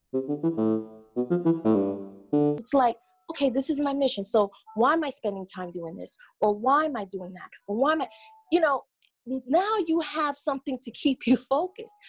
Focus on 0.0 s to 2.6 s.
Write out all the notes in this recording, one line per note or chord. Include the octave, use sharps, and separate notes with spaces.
C3
D3
E3
A2
B2
F3
E3
A2
G2
D3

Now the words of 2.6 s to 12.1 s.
It's like, okay, this is my mission. So why am I spending time doing this? Or why am I doing that? Or why am I, you know, now you have something to keep you focused.